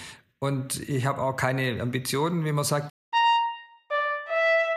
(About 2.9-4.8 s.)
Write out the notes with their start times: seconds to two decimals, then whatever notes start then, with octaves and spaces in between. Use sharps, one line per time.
3.13 A#5
3.90 D5
4.29 E5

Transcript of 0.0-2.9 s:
Und ich habe auch keine Ambitionen, wie man sagt.